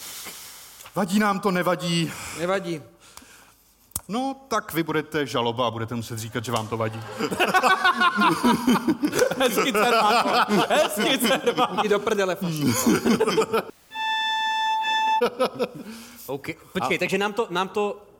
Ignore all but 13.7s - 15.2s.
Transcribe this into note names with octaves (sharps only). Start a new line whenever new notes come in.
A5
A5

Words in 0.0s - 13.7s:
Vadí nám to, nevadí. Nevadí. No, tak vy budete žaloba a budete muset říkat, že vám to vadí. Hezky. Hezky. Jdi do prdele, faši.